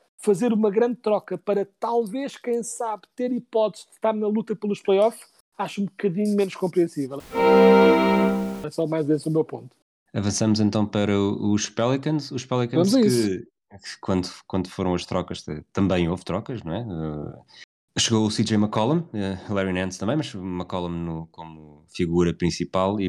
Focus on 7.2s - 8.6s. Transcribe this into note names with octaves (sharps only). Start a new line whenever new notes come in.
G3 C4 E4 A#4